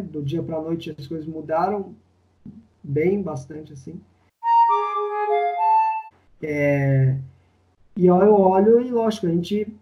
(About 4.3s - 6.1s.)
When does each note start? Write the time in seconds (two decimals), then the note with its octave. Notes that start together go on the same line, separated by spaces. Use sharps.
4.44 A#5
4.69 G#4 D6
5.03 G#4
5.28 F5
5.58 A5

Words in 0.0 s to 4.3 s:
Do dia para noite as coisas mudaram bem bastante assim.